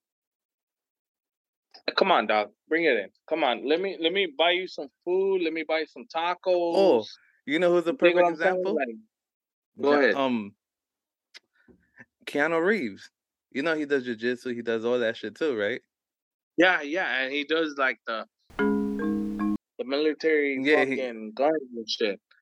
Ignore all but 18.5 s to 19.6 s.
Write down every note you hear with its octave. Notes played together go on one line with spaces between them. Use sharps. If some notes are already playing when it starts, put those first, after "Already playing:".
G#3 C#4 G#4
G#3 D#4 A#4
G#3 D#4